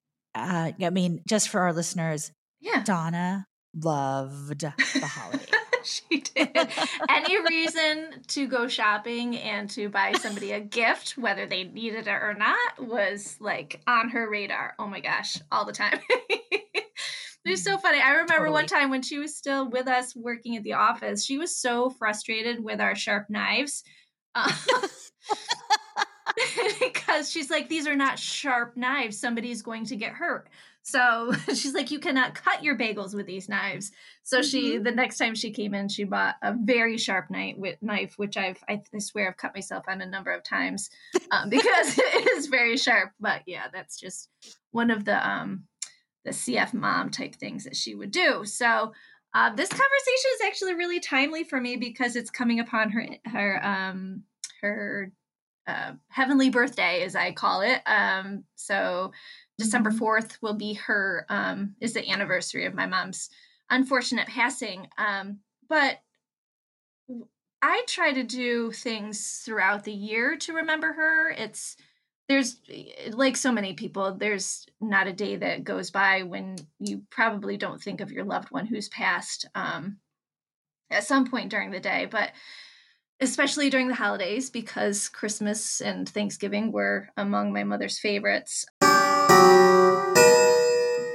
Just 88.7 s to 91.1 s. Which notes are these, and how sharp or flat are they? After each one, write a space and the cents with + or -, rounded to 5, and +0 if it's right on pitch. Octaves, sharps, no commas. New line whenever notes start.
D4 -40 G4 +0
F#3 +0 G4 +0 B5 -30
B4 -35 D#5 +0 A5 -15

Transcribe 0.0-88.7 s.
Uh, I mean, just for our listeners, Yeah. Donna loved the holiday. she did. Any reason to go shopping and to buy somebody a gift, whether they needed it or not, was like on her radar. Oh my gosh, all the time. it was so funny. I remember one time when she was still with us working at the office, she was so frustrated with our sharp knives. Uh, because she's like, these are not sharp knives. Somebody's going to get hurt. So she's like, you cannot cut your bagels with these knives. So she, the next time she came in, she bought a very sharp knife, knife which I've, I, I swear I've cut myself on a number of times um, because it is very sharp. But yeah, that's just one of the, um, the CF mom type things that she would do. So, uh, this conversation is actually really timely for me because it's coming upon her, her, um, her, uh, heavenly birthday, as I call it. Um, so December Mhm. 4th will be her, um, is the anniversary of my mom's unfortunate passing. Um, but I try to do things throughout the year to remember her. It's, there's like so many people, there's not a day that goes by when you probably don't think of your loved one who's passed um, at some point during the day. But especially during the holidays because Christmas and Thanksgiving were among my mother's favorites.